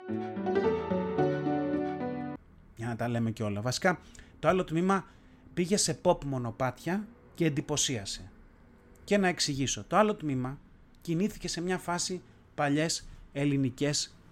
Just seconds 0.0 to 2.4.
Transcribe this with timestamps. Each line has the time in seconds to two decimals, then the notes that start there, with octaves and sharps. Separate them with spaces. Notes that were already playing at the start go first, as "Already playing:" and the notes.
Already playing: F#4
0.08 A2
0.36 G3
0.46 F#4
0.55 G4
0.63 E2 A4
0.90 F#3
1.18 D3 F#4
1.46 D4
1.73 D4
2.00 B3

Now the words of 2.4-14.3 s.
για να τα λέμε και όλα. Βασικά το άλλο τμήμα πήγε σε pop μονοπάτια και εντυπωσίασε. Και να εξηγήσω, το άλλο τμήμα κινήθηκε σε μια φάση παλιές ελληνικές